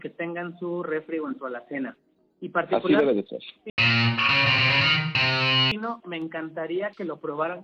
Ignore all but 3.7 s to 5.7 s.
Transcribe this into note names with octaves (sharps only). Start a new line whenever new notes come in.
A#2
C#3
C3
C3
C#3
D#3
C3